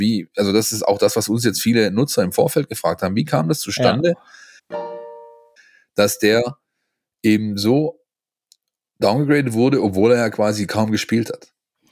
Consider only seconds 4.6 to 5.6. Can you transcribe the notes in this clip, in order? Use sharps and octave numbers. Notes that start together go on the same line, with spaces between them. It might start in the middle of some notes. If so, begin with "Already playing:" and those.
A#4 D5 A#5